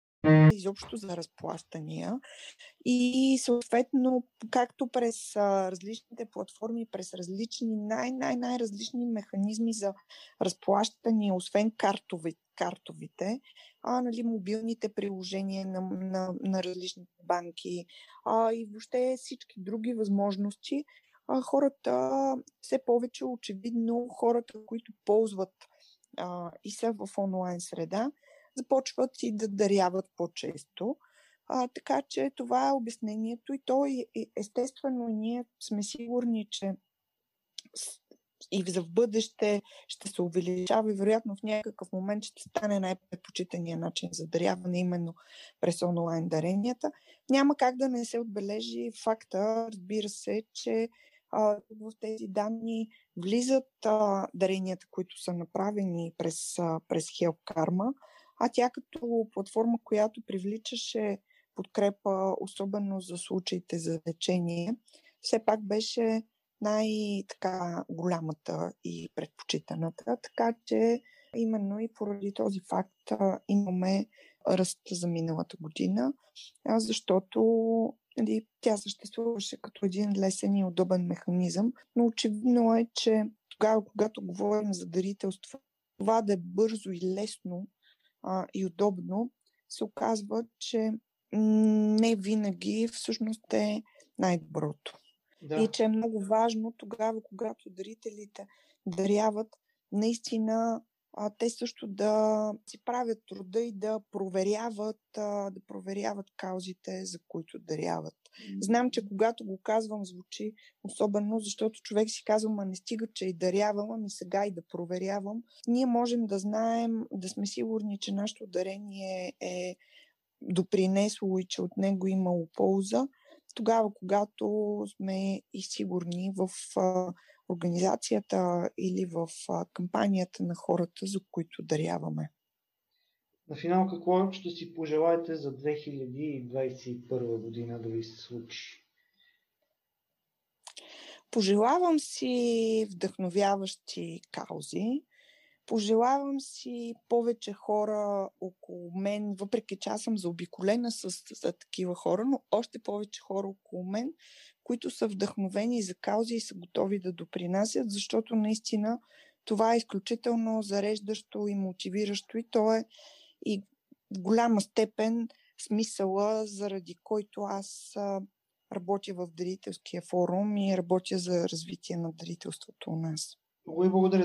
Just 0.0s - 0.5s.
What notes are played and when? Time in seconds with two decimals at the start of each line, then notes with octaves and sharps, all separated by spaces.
0.24 D#3